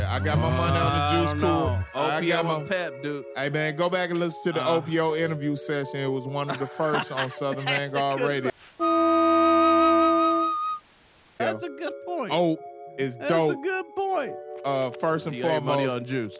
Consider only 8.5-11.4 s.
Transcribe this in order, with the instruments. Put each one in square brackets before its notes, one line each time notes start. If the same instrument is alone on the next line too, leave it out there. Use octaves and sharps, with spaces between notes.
[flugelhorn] E4 [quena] D#6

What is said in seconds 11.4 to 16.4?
That's a good point. Oh, is that's dope. a good point. uh, first and You foremost, money on Juice.